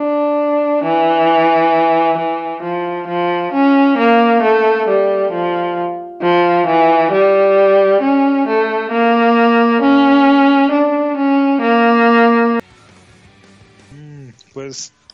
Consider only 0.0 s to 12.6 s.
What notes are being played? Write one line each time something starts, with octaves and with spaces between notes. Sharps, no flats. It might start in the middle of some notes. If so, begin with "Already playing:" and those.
Already playing: D4
E3
E3
F3
F3
C#4
A#3
A3
G3
F3
F3
E3
G3
C#4
A3
A#3
C#4
D4
C#4
A#3